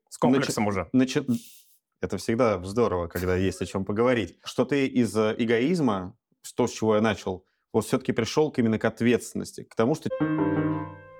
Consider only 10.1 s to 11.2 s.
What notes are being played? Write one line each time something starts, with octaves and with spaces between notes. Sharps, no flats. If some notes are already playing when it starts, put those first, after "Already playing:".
Already playing: C5
D#3
G2
D#3